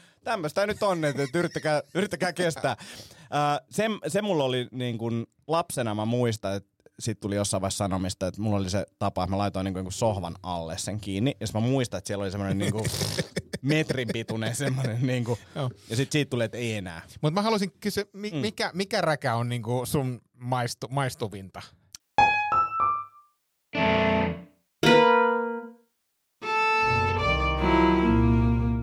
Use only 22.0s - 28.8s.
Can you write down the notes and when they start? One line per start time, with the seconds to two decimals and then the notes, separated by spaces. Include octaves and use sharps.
22.18 G#5
22.52 E6
22.80 D6
23.75 F2 A3 D4
24.83 A#3 B4
26.44 A4
26.81 F#1 B2
27.20 C2 D#3 D5
27.58 F3 F#3 E4
28.03 C2 A#2 A#3